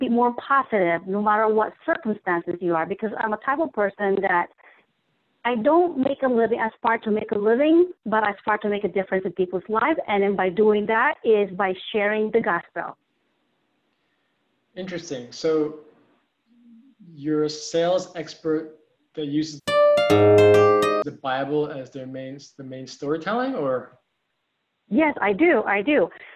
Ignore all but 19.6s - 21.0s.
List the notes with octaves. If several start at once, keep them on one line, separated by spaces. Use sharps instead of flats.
D5
F5
G#2
C5
G4
D#5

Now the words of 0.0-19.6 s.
it more positive no matter what circumstances you are because I'm a type of person that I don't make a living as far to make a living, but as far to make a difference in people's lives. And then by doing that is by sharing the gospel. Interesting. So you're a sales expert that uses